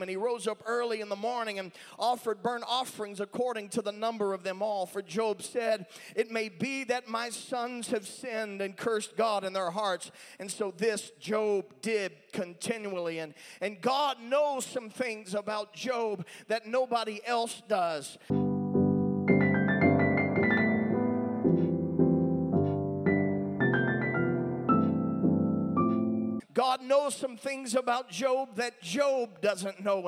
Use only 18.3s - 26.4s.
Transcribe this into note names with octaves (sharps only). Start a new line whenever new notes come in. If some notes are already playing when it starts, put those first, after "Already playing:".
Already playing: G2 D3 G3 B3
G2 D3 G3 B3
G2 D3 G3 C4 C7
B6
G6
A6
G2 D3 G3 C4 C7
B6
C7
A2 G3 B3 C7
B6
A6
B6
A2 G3 B3
F2 E3 G3 C4
F2 E3 G3 C4
G2 D3 G3
G2 D3 G3 B6
C3 F3 B3 A6
G6
A6
B6
C3 F3 B3 F6
G2 E3 A3 C4 E6
G2 E3 A3 C4
A2 F3 C4 D6